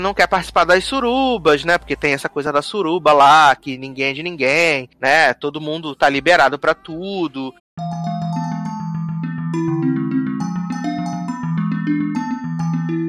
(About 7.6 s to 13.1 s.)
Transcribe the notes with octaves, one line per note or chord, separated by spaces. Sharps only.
E3 F5
E3 G#5
G#3 F5
E3 F5
B3 A5
G#5
G#3
G#3 A5
E3
E3
E3
B3
E3
E4 B5
D3
C4
G#3
C4
G#3
F3 G#5
F3
B3 G#5
D4 F5
F3
G#5
F3
B3 B5
E3
G#3
B3
D4
G#3
B3 A5
B3
E3
E3 G#5
B3
E4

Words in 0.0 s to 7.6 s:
não quer participar das surubas, né? Porque tem essa coisa da suruba lá, que ninguém é de ninguém, né? Todo mundo tá liberado pra tudo.